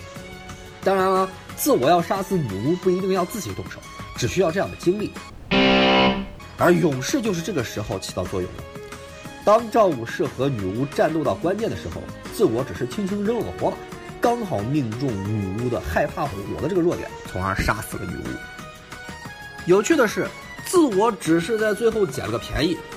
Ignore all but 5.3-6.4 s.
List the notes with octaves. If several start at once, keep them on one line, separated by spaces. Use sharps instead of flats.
G3 C4